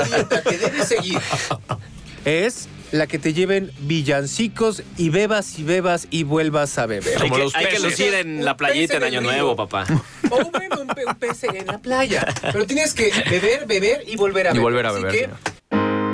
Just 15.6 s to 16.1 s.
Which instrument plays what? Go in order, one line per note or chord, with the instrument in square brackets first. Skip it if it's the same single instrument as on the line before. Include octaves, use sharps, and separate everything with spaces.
[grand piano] G#2 G#3 C4 A#4